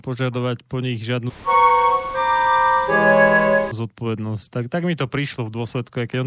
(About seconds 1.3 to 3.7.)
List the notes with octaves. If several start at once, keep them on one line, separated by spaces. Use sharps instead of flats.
B4 C5 F#5 A#5 C#6
C5 A#5 B5 D6
E3 G#3 E4 G4 G#4 C#5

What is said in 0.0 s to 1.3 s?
požadovať po nich žiadnu